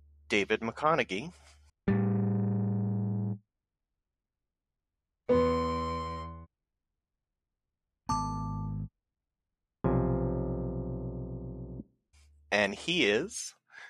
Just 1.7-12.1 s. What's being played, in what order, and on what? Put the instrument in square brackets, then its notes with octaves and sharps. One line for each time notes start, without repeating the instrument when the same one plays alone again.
[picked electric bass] A2 G3
[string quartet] E2 C6 [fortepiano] B3
[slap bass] G#1 E2 B3 [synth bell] A5 D6
[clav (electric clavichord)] B1 C3 F3 G#5